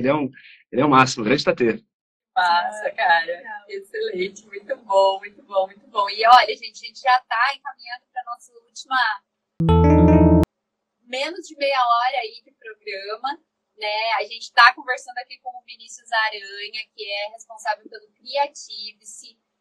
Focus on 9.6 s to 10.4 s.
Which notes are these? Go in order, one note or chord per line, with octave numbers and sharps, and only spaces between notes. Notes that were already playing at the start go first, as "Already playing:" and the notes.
Already playing: E3
E2 A4
D4
D#4
F3
D#4
E4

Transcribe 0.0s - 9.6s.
ele é um, ele é um máximo, grande tateiro. Massa, cara. Excelente, muito bom, muito bom, muito bom. E olha, gente, a gente já está encaminhando para nossa última